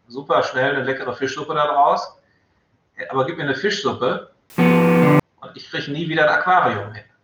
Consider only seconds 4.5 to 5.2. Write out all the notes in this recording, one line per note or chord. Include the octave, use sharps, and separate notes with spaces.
F3 B3
D3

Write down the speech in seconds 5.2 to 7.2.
und ich kriege nie wieder ein Aquarium hin.